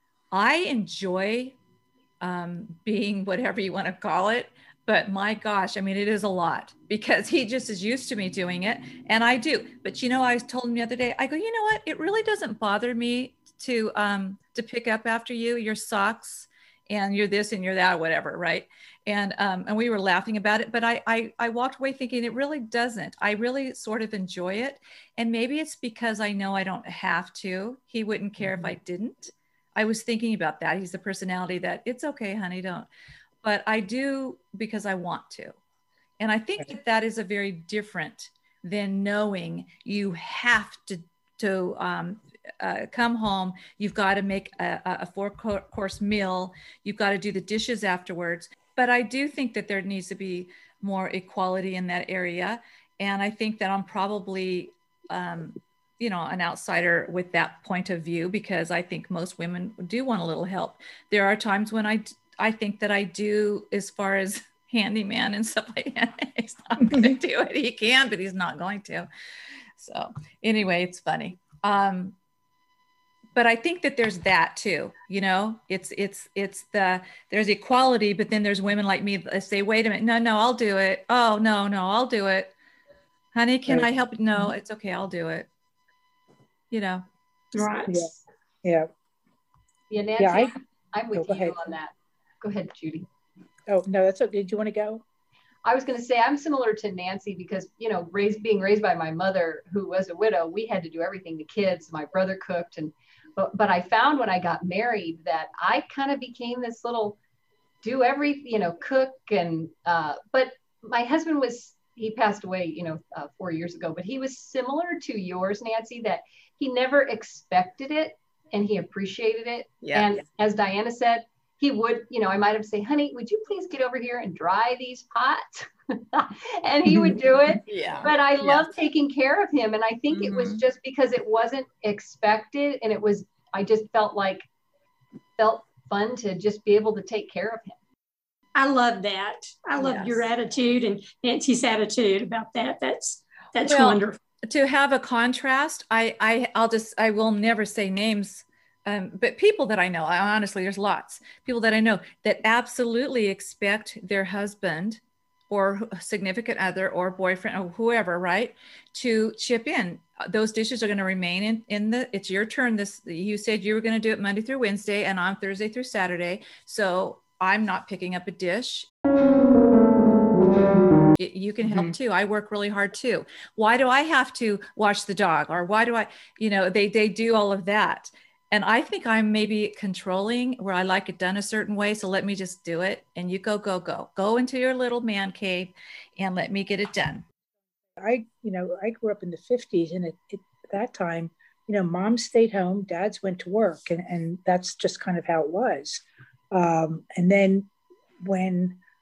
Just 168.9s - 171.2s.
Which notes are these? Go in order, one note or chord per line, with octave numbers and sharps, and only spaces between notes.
C#4
C4
B3
A#3
A3
G#3
A3
F#3
G3
G3
F#3
D#3